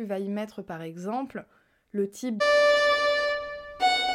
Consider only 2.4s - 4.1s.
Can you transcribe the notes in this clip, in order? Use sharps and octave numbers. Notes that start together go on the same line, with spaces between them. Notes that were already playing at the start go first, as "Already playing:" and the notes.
Already playing: D5
F#5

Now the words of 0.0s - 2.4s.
vas y mettre par exemple le type